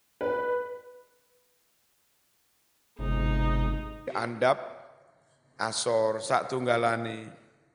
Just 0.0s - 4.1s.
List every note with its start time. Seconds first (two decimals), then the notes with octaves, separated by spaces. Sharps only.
0.21 B4
2.99 G1 G#2 C3 D#4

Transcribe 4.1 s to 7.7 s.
andap asor, sak tunggalane.